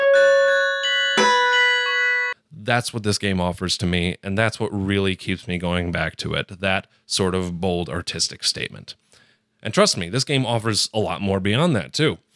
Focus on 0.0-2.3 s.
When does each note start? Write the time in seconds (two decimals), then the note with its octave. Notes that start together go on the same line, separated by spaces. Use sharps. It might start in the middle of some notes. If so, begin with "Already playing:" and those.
Already playing: C#5
0.14 F#6 A6
0.48 G#6
0.83 B6 F#7
1.17 B4 G#6
1.52 B6 F#7
1.86 C#6